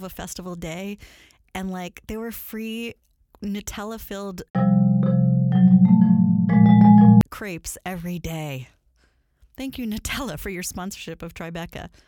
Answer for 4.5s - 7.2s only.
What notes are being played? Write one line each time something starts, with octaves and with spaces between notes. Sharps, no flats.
C3 F3 G3
C3 F3
A2 F3 F#3
G3
A3
A2 F3
A#2 F3 G#3
G#3
G#3
A#2 F3 G3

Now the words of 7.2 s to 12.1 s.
crepes every day. Thank you, Nutella, for your sponsorship of Tribeca.